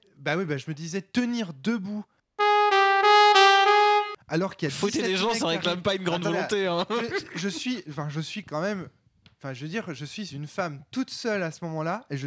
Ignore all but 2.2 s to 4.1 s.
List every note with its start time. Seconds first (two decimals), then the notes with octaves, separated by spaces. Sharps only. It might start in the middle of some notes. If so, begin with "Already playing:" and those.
2.39 G#4
2.71 G4
3.03 G#4
3.34 G4
3.66 G#4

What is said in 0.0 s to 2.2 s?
Bah oui, bah, je me disais tenir debout